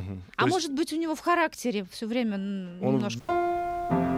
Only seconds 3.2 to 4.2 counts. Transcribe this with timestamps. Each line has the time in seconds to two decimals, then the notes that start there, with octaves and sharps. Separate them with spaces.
3.29 F4
3.90 F1 F2 C3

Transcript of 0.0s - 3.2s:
Мгм. А есть может быть, у него в характере все время он немножко...